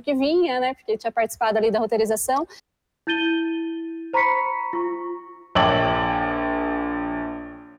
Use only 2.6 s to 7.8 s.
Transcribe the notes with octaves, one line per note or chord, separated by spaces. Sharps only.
E4 G6 A6 D#7 G7
C5 A#5 B5 C#6 B6 C#7
F4 C#6
A#1 C#5 G5 D6 F#7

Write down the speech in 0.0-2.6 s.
o que vinha, né, porque tinha participado ali da roteirização.